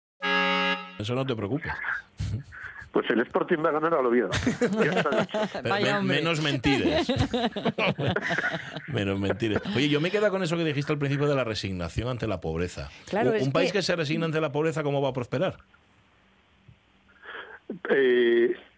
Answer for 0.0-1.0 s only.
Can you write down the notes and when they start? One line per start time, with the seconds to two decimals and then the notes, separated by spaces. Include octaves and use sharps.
0.22 F#3 C#4 G#4 C#5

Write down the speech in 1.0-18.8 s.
eso no te preocupes. Pues el Sporting va a ganar al Oviedo. Men- menos mentiras. menos mentiras. Oye, yo me quedo con eso que dijiste al principio de la resignación ante la pobreza. Claro, un es un país que- que se resigna ante la pobreza, ¿cómo va a prosperar? Eh,